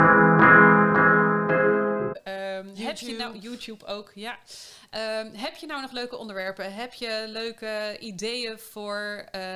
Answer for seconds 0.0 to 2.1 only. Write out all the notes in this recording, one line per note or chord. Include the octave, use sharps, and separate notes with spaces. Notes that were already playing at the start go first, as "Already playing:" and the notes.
Already playing: E3 G#3 C4
E3 G#3 C4
E3 G#3 C4
G#3 C4 E4 G#4 C5